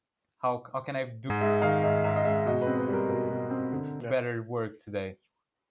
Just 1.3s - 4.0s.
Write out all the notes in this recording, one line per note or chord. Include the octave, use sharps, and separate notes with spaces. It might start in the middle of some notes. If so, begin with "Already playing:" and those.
Already playing: G#2 D#5
G#3 E5
D#3 F5
G#2 E5
G#2 E5
D#5
G#3 E5
B2 D#5
B4
C4
B4
G3 A#4
B2 A#4
B2
C4
D3